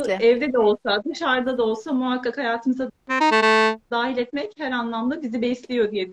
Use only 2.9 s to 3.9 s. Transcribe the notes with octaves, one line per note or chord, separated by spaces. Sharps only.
C4
D#4
A3
A3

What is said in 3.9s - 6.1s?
dahil etmek her anlamda bizi besliyor diye